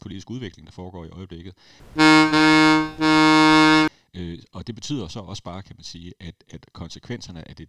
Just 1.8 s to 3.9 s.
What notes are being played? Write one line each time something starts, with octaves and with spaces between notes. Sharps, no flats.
D#3
D#3
D#3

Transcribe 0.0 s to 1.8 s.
politisk udvikling, der foregår i øjeblikket.